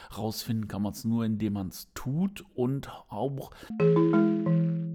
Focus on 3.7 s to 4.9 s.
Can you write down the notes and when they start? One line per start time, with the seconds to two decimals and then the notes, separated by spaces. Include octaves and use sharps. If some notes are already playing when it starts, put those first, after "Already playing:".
Already playing: A3
3.80 E3 G#4
3.96 E4
4.13 G#3 E4
4.46 E3